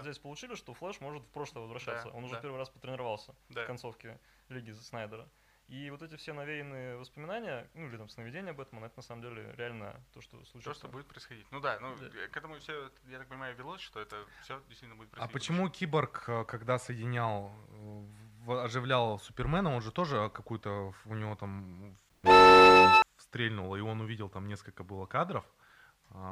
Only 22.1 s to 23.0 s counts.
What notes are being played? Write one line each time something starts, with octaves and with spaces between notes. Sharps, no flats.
F#2 A5 E6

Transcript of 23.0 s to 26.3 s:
стрельнуло, и он увидел там несколько было кадров, а,